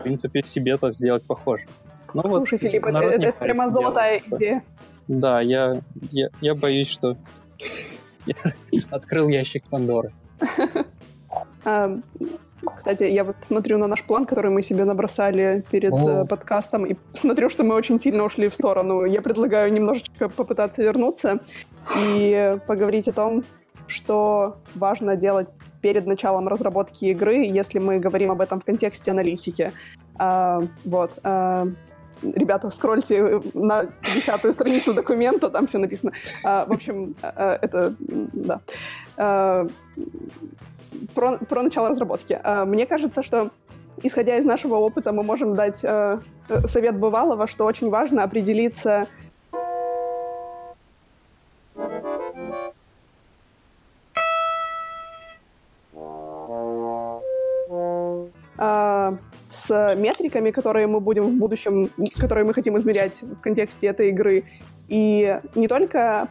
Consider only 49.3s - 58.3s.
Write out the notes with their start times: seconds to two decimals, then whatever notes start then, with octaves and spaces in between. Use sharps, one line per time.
49.53 F4 B4
51.77 G3 A3 A#3 D4 E4 G#4
51.88 E3 G#3 A#3 A4 E5
52.03 D4 E4 F#4 G#4 D5
52.18 F4 A4 B4 C5
52.35 D2 F3 C4 G5
52.50 F4 C#5 D5 G5
54.17 E5
55.94 D#2
56.47 A#2
57.22 C5
57.69 F3